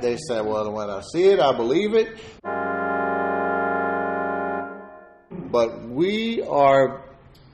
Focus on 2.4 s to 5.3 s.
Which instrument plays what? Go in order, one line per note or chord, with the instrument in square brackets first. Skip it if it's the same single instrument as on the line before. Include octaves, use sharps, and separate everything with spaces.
[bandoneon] F#2 G3 G#3 F4